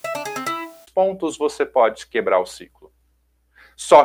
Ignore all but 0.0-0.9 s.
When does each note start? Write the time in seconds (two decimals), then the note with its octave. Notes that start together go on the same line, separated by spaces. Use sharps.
0.04 E5
0.15 D4
0.25 G#4
0.36 C4
0.46 E4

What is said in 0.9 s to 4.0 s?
pontos você pode quebrar o ciclo. Só